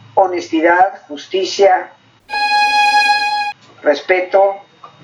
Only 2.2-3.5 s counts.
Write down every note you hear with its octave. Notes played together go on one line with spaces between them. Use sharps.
G#5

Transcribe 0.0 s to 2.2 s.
Honestidad, justicia,